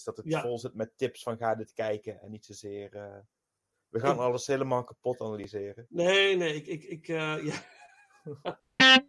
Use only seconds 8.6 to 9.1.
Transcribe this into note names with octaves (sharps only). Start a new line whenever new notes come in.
C4